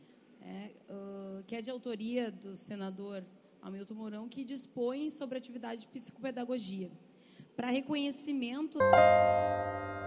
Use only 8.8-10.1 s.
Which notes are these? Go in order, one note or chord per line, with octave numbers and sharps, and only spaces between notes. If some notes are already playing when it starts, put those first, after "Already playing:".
Already playing: G2 C5
F5
D#5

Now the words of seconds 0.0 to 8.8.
é, uh, que é de autoria do senador Hamilton Mourão, que dispõe sobre a atividade de psicopedagogia, para reconhecimento